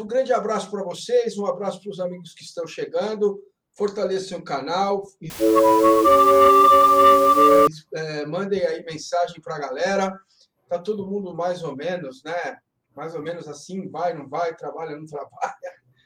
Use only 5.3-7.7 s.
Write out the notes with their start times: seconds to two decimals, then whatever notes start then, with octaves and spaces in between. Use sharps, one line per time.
5.39 E4 A4 C#5
5.55 C#6
5.61 B5
5.82 C#6
6.03 C#4 G4 C#5 D6
6.69 C#4 G4 C#5
7.34 D4 A4 C#5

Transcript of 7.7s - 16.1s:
é, mandem aí mensagem para a galera. Tá todo mundo mais ou menos, né? Mais ou menos assim, vai, não vai, trabalha, não trabalha,